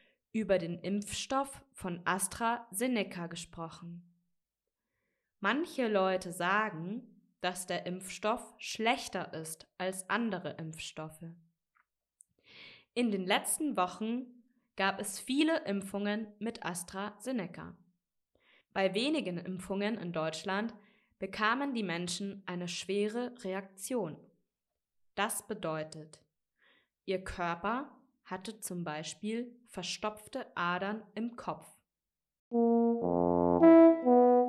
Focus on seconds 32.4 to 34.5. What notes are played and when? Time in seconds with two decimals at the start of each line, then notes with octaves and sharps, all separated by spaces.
32.53 A#3
33.02 F2
33.61 E4
34.05 B3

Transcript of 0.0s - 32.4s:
über den Impfstoff von AstraZeneca gesprochen. Manche Leute sagen, dass der Impfstoff schlechter ist als andere Impfstoffe. In den letzten Wochen gab es viele Impfungen mit AstraZeneca. Bei wenigen Impfungen in Deutschland bekamen die Menschen eine schwere Reaktion. Das bedeutet, ihr Körper hatte zum Beispiel verstopfte Adern im Kopf.